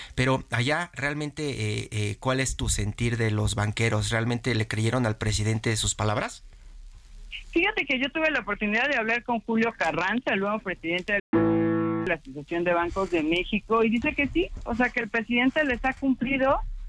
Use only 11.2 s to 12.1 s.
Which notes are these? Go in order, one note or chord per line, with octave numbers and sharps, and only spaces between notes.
A2 E3